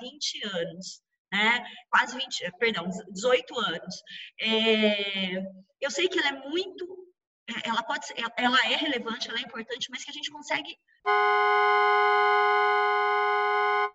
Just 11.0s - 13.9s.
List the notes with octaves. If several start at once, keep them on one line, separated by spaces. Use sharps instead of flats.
G#4 F#5 C6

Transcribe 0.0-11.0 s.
20 anos né? Quase 20, perdão, 18 anos. É, eu sei que ela é muito, é, ela pode ser, ela é relevante, ela é importante, mas que a gente consegue